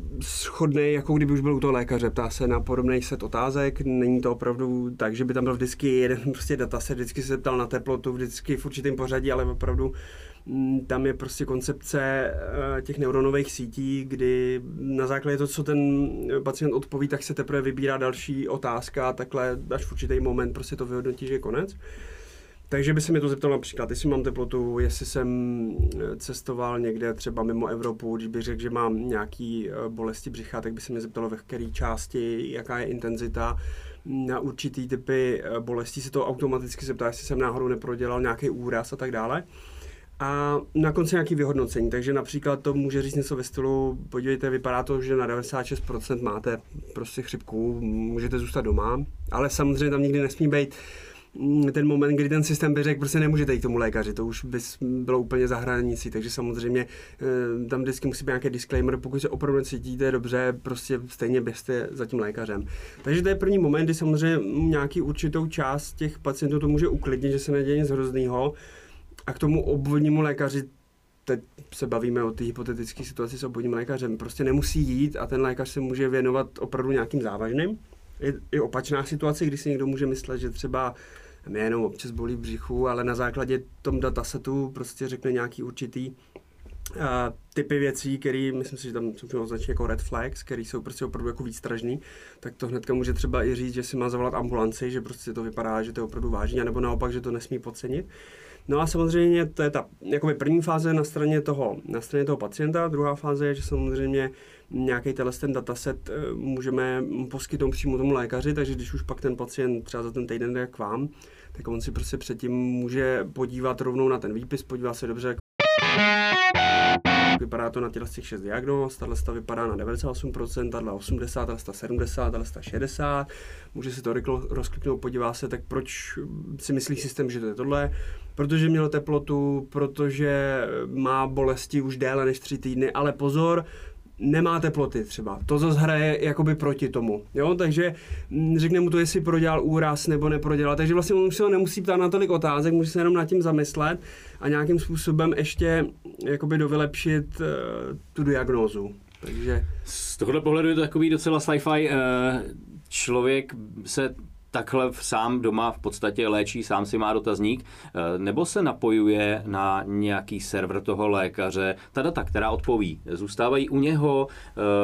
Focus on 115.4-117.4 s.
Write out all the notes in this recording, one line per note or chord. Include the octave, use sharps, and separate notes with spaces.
D5 D#5
G#4 D5
G#3
F#4
F2 F#5
F2 F#4